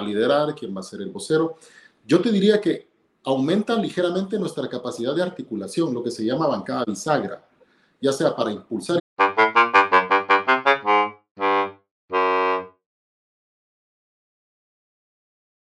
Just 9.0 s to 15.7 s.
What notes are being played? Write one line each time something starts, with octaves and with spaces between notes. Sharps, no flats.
G2
A2
A#2
G2
F#2
G2
G2
C3
C#3
G#2
G2
F#2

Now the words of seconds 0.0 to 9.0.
liderar, quién va a ser el vocero. Yo te diría que aumenta ligeramente nuestra capacidad de articulación, lo que se llama bancada bisagra, ya sea para impulsar